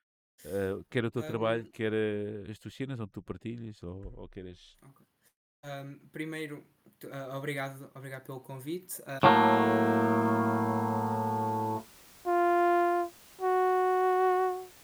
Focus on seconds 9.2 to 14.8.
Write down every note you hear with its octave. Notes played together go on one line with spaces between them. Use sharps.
A2 F#3 A3 A#3
F4
F#4